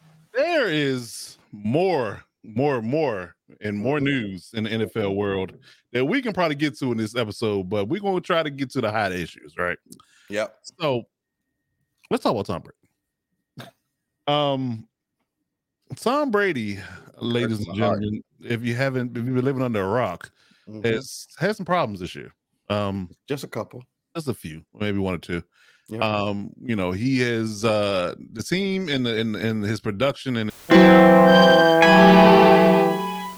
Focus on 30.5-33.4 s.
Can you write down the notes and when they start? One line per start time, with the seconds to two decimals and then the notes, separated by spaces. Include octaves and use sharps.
30.71 E3 F#3 C4 E4
31.29 G6
31.82 F#3 A3 G4 G#5 B5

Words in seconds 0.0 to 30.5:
there is more, more, more, and more news in the NFL world that we can probably get to in this episode, but we're going to try to get to the hot issues, right? Yep. So let's talk about Tom Brady. Um, Tom Brady, ladies and gentlemen, if you haven't, if you've been living under a rock, Mhm. has had some problems this year. Um, Just a couple. Just a few, maybe one or two. Yep. Um, you know, he has uh the team and the and, and his production and